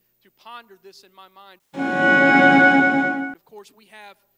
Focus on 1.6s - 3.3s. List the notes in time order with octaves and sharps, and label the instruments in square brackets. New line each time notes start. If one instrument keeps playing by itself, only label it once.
[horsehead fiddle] C#4 F#5